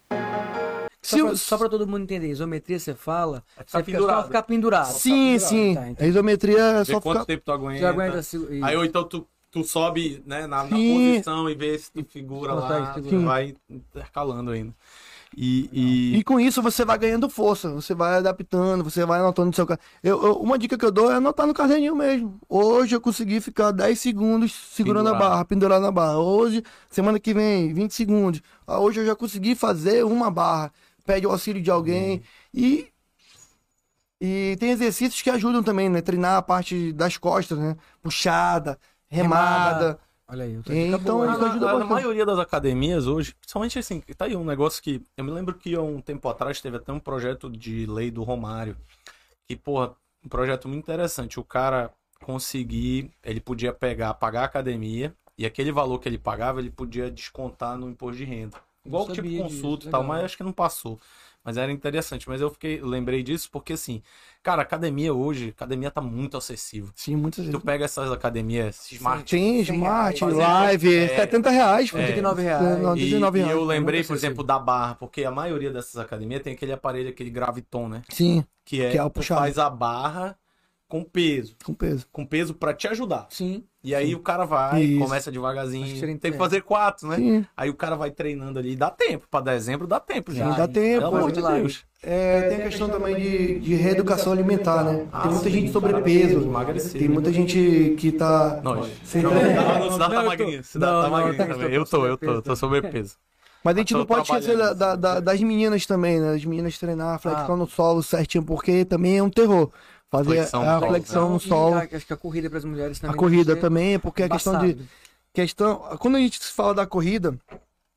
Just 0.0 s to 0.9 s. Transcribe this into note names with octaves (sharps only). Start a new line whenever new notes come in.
A#2 F#3 G#3 G#4
G#3 G#4
A#3 A#4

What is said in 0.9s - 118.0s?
Só, pra, o- só pra todo mundo entender, isometria você fala, ficar você fica pendurado. só ficar pendurado. Sim, Ficar sim. pendurado, tá, a isometria é Vê só quanto ficar. tempo tu aguenta. Aguenta se- e- Aí ou então tu, tu sobe né, na, na posição e vê se tu figura lá, tu vai intercalando ainda. E, e... E com isso você vai ganhando força, você vai adaptando, você vai anotando no seu ca- eu, eu- Uma dica que eu dou é anotar no caderninho mesmo. Hoje eu consegui ficar 10 segundos segurando a barra, pendurado na barra. Hoje, semana que vem, 20 segundos. Ah, hoje eu já consegui fazer uma barra. Pede o auxílio de alguém. E. E tem exercícios que ajudam também, né? Treinar a parte das costas, né? Puxada, remada. Olha aí, Então, isso ajuda na- na bastante. maioria das academias hoje, principalmente assim, tá aí um negócio que. Eu me lembro que há um tempo atrás teve até um projeto de lei do Romário. Que, porra, um projeto muito interessante. O cara conseguir. Ele podia pegar, pagar a academia, e aquele valor que ele pagava, ele podia descontar no imposto de renda. Igual tipo consulta disso, e tal, legal. mas acho que não passou. Mas era interessante. Mas eu fiquei, lembrei disso porque assim, cara, academia hoje, academia tá muito acessível. Sim, muitas Tu vezes. pega essas academias smart Tem Smart, reais. Live, É. 70 reais. pô. 89 reais. É, E, 19 e reais. eu lembrei, por exemplo, da barra, porque a maioria dessas academias tem aquele aparelho, aquele graviton, né? Sim, Que é, Que é o tu puxado. faz a barra com peso, com peso. com peso pra te ajudar. Sim. E aí o cara vai, Isso. começa devagarzinho, tem que fazer quatro, né? Sim. Aí o cara vai treinando ali, dá tempo, pra dezembro dá tempo já. Sim, dá tempo. Pelo amor de. Deus. É, tem a questão também de, de reeducação alimentar, né? Ah, tem muita sim. gente sobrepeso. Emagrecer. Tem muita gente que tá. Nós. Sem- Não, não, Cidade Não, tá magrinho. Cidade não, tá não, magrinho eu tô- Eu tô, eu tô, sobrepeso. Mas a gente Eu não pode esquecer da- da- da- das meninas também, né? As meninas treinar, flexão Ah. no solo certinho, porque também é um terror. Fazer Flexão no a solo, flexão no E solo. a- acho que a corrida para as mulheres também. A corrida também, porque a questão de. embaçado. questão Quando a gente fala da corrida,